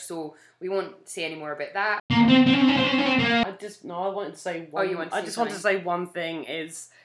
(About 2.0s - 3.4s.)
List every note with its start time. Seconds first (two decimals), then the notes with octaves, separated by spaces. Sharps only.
2.11 A#3
2.28 C4
2.47 C4
2.54 C#4
2.61 C4
2.68 C#4
2.77 C4
2.84 C#4
2.91 C4
2.98 C#4
3.06 C4
3.19 A#3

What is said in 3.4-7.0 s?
I just no. I wanted to say one. Oh, you want to I just wanted to say one thing is